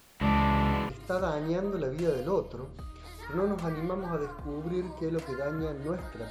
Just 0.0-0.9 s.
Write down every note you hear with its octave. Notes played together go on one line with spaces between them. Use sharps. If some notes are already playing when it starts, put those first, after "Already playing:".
C#2 E3 G#3 D5 A5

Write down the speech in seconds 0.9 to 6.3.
está dañando la vida del otro, pero no nos animamos a descubrir qué es lo que daña nuestra